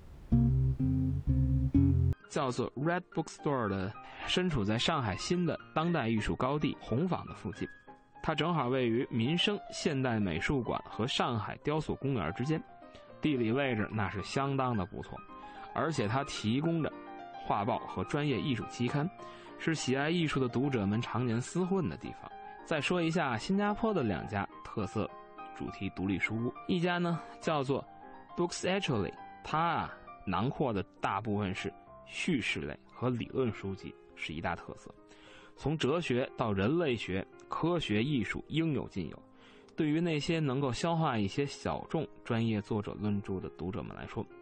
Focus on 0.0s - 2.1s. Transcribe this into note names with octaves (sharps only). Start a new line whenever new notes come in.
C2 C3 A#3
F2 C#3 C4
C#2 C3
F2 C3 C#4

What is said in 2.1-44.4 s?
叫做 Red Bookstore 的，身处在上海新的当代艺术高地红坊的附近，它正好位于民生现代美术馆和上海雕塑公园之间，地理位置那是相当的不错。而且它提供着画报和专业艺术期刊。是喜爱艺术的读者们常年厮混的地方。再说一下新加坡的两家特色主题独立书屋，一家呢叫做 Books Actually，它啊囊括的大部分是叙事类和理论书籍，是一大特色。从哲学到人类学、科学、艺术应有尽有。对于那些能够消化一些小众专业作者论著的读者们来说，